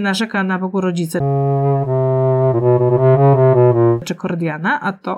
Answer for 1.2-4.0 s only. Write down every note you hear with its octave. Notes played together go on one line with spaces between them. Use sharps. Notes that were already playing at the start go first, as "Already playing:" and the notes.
Already playing: C#3
C3
A#2
B2
B2
B2
C3
C#3
C3
B2
A#2